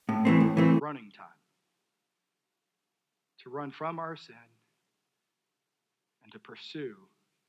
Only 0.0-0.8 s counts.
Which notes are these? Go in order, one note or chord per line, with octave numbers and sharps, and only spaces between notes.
A2
E3 A3 C4
A2
E3 A3 C4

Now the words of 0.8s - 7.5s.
running time to run from our sin and to pursue